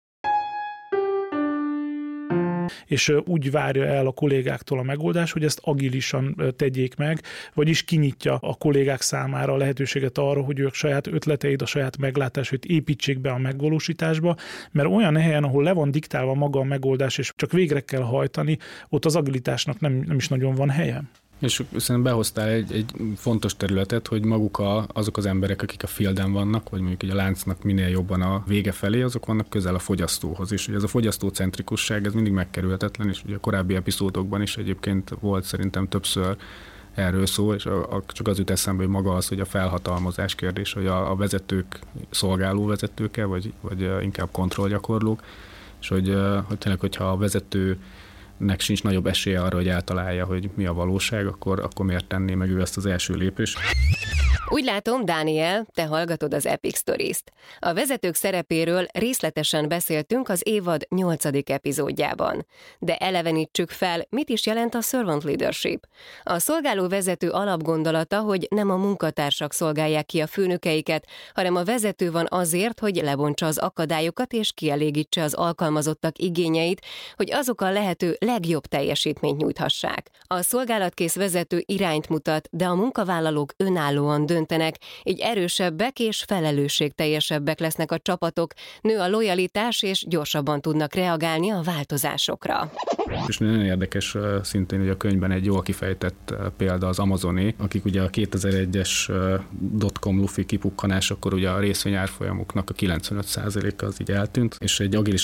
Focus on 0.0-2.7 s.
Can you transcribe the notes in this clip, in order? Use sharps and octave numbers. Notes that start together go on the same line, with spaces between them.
G#5
G4
D4
F3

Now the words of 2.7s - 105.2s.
és úgy várja el a kollégáktól a megoldás, hogy ezt agilisan tegyék meg, vagyis kinyitja a kollégák számára a lehetőséget arra, hogy ők saját ötleteid, a saját meglátásait építsék be a megvalósításba, mert olyan helyen, ahol le van diktálva maga a megoldás, és csak végre kell hajtani, ott az agilitásnak nem, nem is nagyon van helye. És szerintem behoztál egy, egy fontos területet, hogy maguk a, azok az emberek, akik a fielden vannak, vagy mondjuk a láncnak minél jobban a vége felé, azok vannak közel a fogyasztóhoz is. Ugye ez a fogyasztócentrikusság, ez mindig megkerülhetetlen, és ugye a korábbi epizódokban is egyébként volt szerintem többször erről szól, és a, a, csak az jut eszembe, hogy maga az, hogy a felhatalmazás kérdés, hogy a, a vezetők szolgáló vezetőke, vagy, vagy inkább kontrollgyakorlók, és hogy, hogy tényleg, hogyha a vezető nek sincs nagyobb esélye arra, hogy eltalálja, hogy mi a valóság, akkor, akkor miért tenné meg ő ezt az első lépést. Úgy látom, Dániel, te hallgatod az Epic Stories-t. A vezetők szerepéről részletesen beszéltünk az évad 8. epizódjában. De elevenítsük fel, mit is jelent a servant leadership. A szolgáló vezető alapgondolata, hogy nem a munkatársak szolgálják ki a főnökeiket, hanem a vezető van azért, hogy lebontsa az akadályokat és kielégítse az alkalmazottak igényeit, hogy azok a lehető legjobb teljesítményt nyújthassák. A szolgálatkész vezető irányt mutat, de a munkavállalók önállóan döntenek, így erősebbek és felelősségteljesebbek lesznek a csapatok, nő a lojalitás és gyorsabban tudnak reagálni a változásokra. És nagyon érdekes szintén, hogy a könyvben egy jól kifejtett példa az Amazoné, akik ugye a 2001-es dotcom lufi kipukkanás, akkor ugye a részvényárfolyamoknak a 95%-a az így eltűnt, és egy agilis